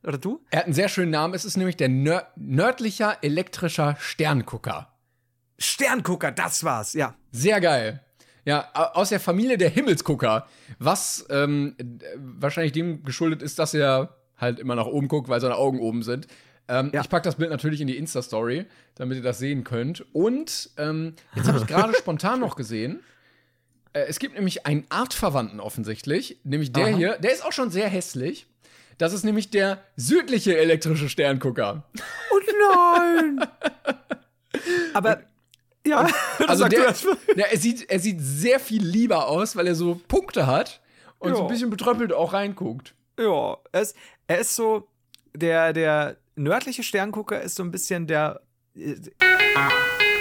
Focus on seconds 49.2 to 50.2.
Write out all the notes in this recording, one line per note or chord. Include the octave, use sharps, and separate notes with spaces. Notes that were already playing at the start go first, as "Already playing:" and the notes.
F#4
G#4
C#3
B4
G#4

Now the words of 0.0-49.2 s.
Oder du? Er hat einen sehr schönen Namen. Es ist nämlich der Nör nördlicher elektrischer Sterngucker. Sterngucker, das war's, ja. Sehr geil. Ja, aus der Familie der Himmelsgucker. Was ähm, wahrscheinlich dem geschuldet ist, dass er halt immer nach oben guckt, weil seine Augen oben sind. Ähm, Ja. Ich pack das Bild natürlich in die Insta-Story, damit ihr das sehen könnt. Und ähm, jetzt habe ich gerade spontan noch gesehen, äh, es gibt nämlich einen Artverwandten offensichtlich, nämlich der Aha. hier, der ist auch schon sehr hässlich. Das ist nämlich der südliche elektrische Sterngucker. Oh nein! aber, ja, Also der, ja, er, sieht, er sieht sehr viel lieber aus, weil er so Punkte hat und so ein bisschen betröppelt auch reinguckt. Ja, er ist, er ist so, der, der nördliche Sterngucker ist so ein bisschen der äh,